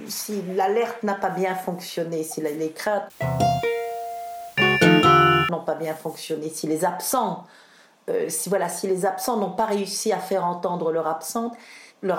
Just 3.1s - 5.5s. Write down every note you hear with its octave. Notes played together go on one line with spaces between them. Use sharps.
E2 C3 E5
F5
A#4
C#2 G#3 F#4 A6 D7 F7
D#3 F3 A3 D#4 A4 F#6
E2 D3 F4 G4 E6